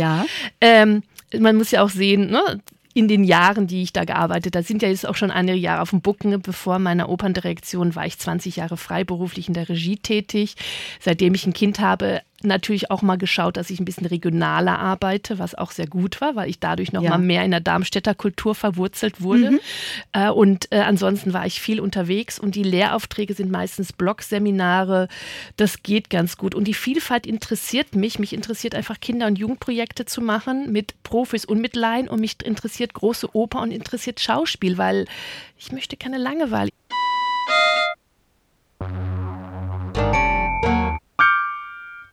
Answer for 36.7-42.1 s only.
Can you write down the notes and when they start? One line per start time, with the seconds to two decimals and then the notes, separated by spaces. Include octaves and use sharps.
36.90 B5
37.48 D#5 F5
38.81 F#2
39.95 A1 G#2 D#3 D4
40.13 F1 G3 C#4 A5 C#7 D7
40.63 D#2 F#3 A#3
41.19 D6 F6 G6 C#7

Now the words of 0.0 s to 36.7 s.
Ja. Ähm, man muss ja auch sehen, ne, in den Jahren, die ich da gearbeitet habe, sind ja jetzt auch schon einige Jahre auf dem Bucken. Bevor meiner Operndirektion war ich 20 Jahre freiberuflich in der Regie tätig. Seitdem ich ein Kind habe, natürlich auch mal geschaut, dass ich ein bisschen regionaler arbeite, was auch sehr gut war, weil ich dadurch noch ja. mal mehr in der Darmstädter Kultur verwurzelt wurde. Mhm. Äh, und äh, ansonsten war ich viel unterwegs und die Lehraufträge sind meistens Blogseminare. Das geht ganz gut. Und die Vielfalt interessiert mich. Mich interessiert einfach Kinder- und Jugendprojekte zu machen mit Profis und mit Laien und mich interessiert große Oper und interessiert Schauspiel, weil ich möchte keine Langeweile.